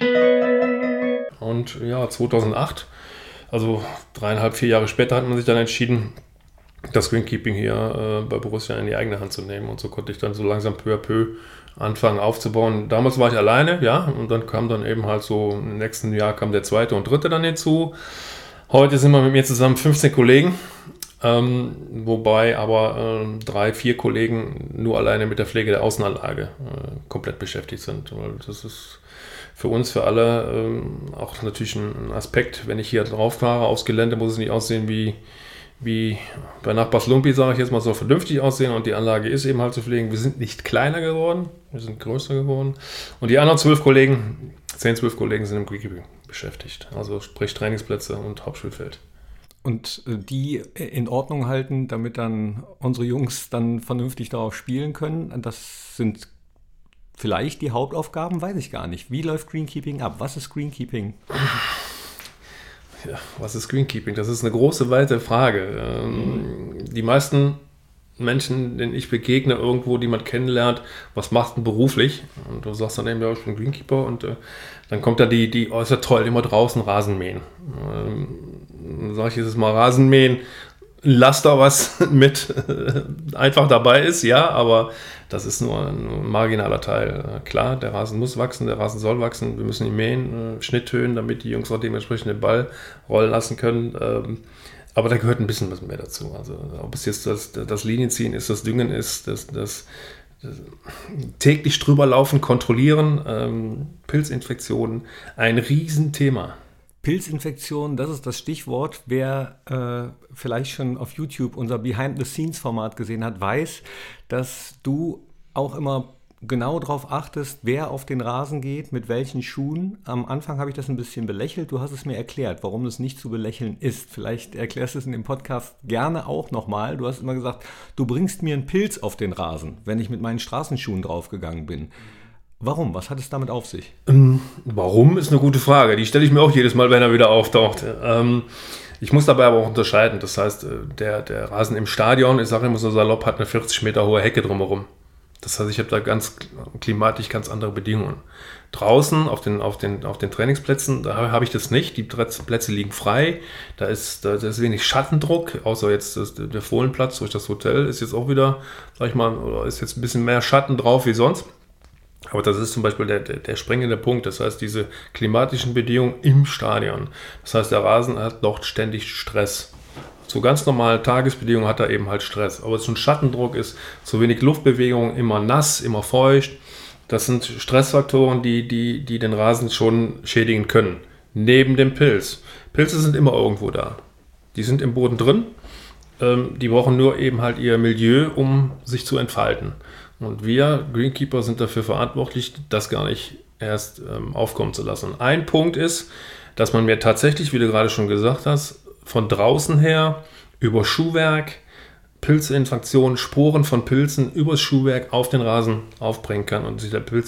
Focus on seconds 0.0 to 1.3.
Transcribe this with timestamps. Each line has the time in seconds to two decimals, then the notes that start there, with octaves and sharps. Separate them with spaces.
0.01 B3 B4
0.15 D#5
0.21 C#5
0.41 E5
0.62 E5
0.83 D#5
1.02 C#5